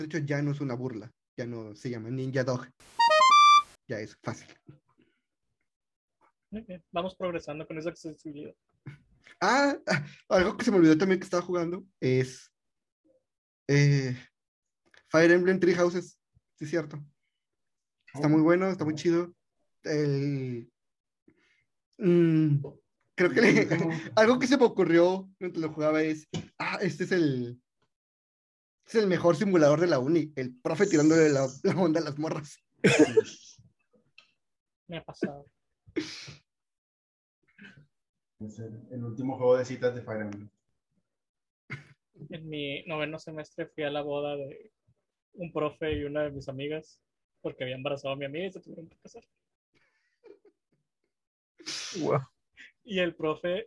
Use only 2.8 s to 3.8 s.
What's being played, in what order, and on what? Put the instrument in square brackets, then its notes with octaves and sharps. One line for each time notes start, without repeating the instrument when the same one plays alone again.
[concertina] A#5
D#5
C6
D6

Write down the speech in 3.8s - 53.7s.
Ya es fácil. Vamos progresando con esa accesibilidad. Ah, ah, algo que se me olvidó también que estaba jugando es eh, Fire Emblem Three Houses. Sí, es cierto. Está muy bueno, está muy chido. El, mm, creo que le- algo que se me ocurrió mientras lo jugaba es, ah, este es el, es el mejor simulador de la uni, el profe tirándole la, la onda a las morras. Me ha pasado. Es el, el último juego de citas de Fire Emblem. En mi noveno semestre fui a la boda de un profe y una de mis amigas porque había embarazado a mi amiga y se tuvieron que casar. Wow. Y el profe,